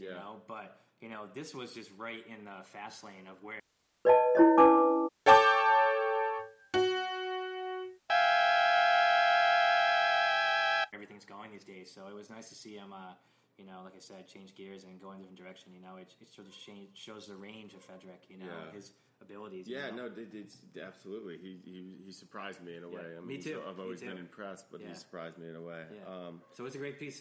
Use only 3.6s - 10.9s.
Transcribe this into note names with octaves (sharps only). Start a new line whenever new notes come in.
B4 D5 D#5 A5
E4 C#5 D#5
C#4 D4 B4 A5 D6
A4 C#5 G5 A5 D6 G6
F#4
E5 F5 G5 G#5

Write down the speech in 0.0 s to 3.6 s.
You know, but you know this was just right in the fast lane of where